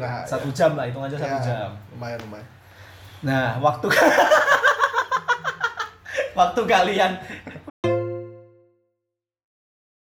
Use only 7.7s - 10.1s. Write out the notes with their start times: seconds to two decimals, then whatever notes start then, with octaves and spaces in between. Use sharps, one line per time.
7.84 A2 F4 C5